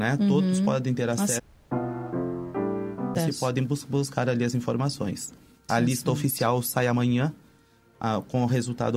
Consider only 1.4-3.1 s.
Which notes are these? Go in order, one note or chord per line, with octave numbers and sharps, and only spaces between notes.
C2 B2 B3 F4
F2 C3 F3
A2 G3 D4 G4
C3 G3 B3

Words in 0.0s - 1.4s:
né? Uhum. Todos podem ter acesso,